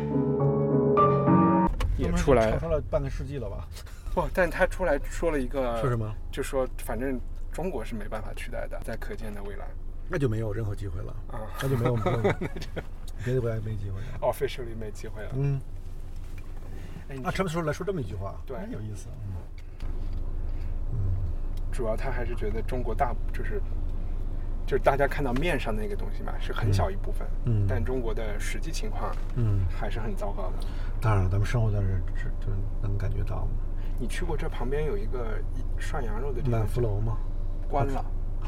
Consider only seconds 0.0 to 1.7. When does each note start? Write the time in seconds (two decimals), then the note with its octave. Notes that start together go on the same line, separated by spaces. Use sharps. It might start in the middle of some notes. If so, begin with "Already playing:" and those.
Already playing: D2 A4
0.11 C#3 G#3 B3
0.40 D2 C#5 C#6
0.69 C#3 G#3 B3
0.97 F#1 D5 D6
1.27 F#2 E3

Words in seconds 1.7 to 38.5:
也出来唱衰了半个世纪了吧？不，但他出来说了一个说什么？就说反正中国是没办法取代的，在可见的未来。那就没有任何机会了啊，那就没有没有别的国家没机会了。officially 没机会了。嗯，哎，你啊，什么时候来说这么一句话？对有意思。嗯，主要他还是觉得中国大就是就是大家看到面上那个东西嘛，是很小一部分，嗯但中国的实际情况，嗯还是很糟糕的。当然了，咱们生活在这儿，这就能感觉到你去过这旁边有一个涮羊肉的地方，满福楼吗？关了，